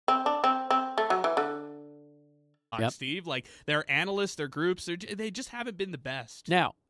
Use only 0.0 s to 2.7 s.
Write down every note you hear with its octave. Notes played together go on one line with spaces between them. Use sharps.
C4
D4
C4
C4
A3
F#3
E3
D3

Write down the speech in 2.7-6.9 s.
Yep. Steve, like their analysts, their groups, they just haven't been the best. Now,